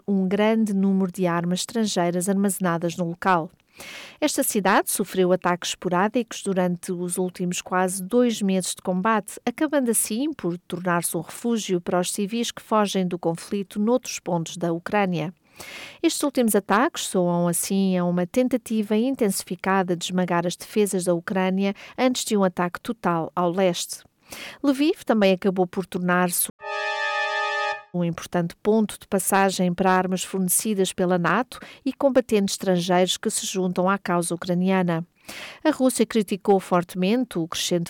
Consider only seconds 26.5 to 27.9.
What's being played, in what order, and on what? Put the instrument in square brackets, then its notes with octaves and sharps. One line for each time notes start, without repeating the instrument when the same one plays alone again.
[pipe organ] G#4 D5 D#5 G#5 A5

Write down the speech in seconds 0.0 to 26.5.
um grande número de armas estrangeiras armazenadas no local. Esta cidade sofreu ataques esporádicos durante os últimos quase dois meses de combate, acabando assim por tornar-se um refúgio para os civis que fogem do conflito noutros pontos da Ucrânia. Estes últimos ataques soam assim a uma tentativa intensificada de esmagar as defesas da Ucrânia antes de um ataque total ao leste. Lviv também acabou por tornar-se